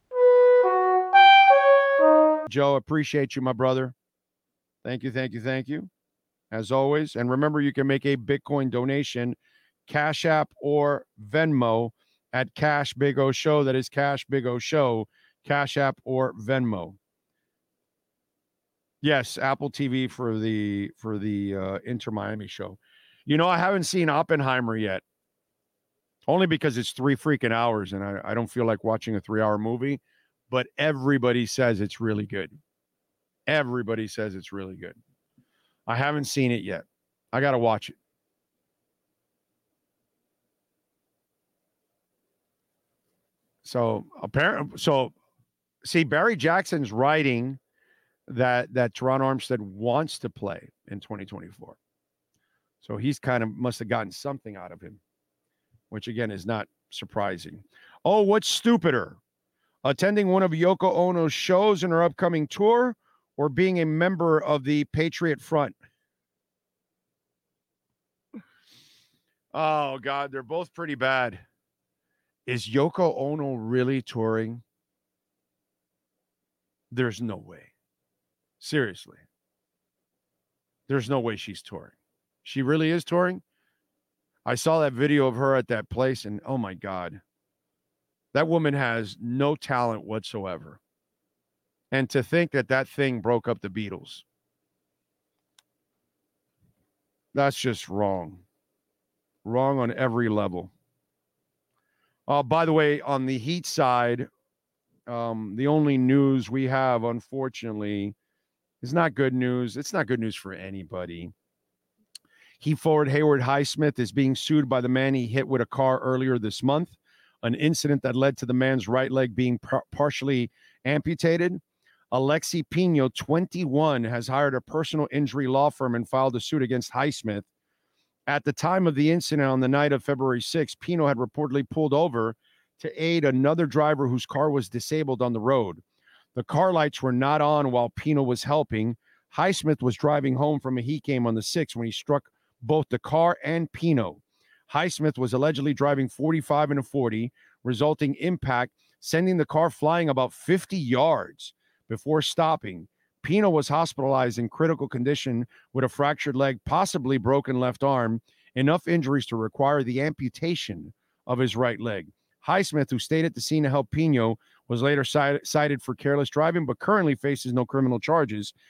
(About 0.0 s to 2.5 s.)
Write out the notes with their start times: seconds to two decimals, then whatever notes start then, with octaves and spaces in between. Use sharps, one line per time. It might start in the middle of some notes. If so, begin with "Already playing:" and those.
0.14 B4
0.64 F#4
1.13 G5
1.50 C#5
2.00 D#4